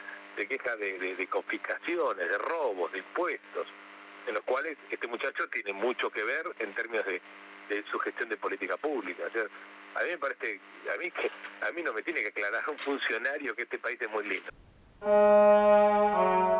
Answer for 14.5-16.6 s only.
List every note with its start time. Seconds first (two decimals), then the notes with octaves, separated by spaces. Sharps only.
15.04 G#3 D#5
16.16 F#3 E5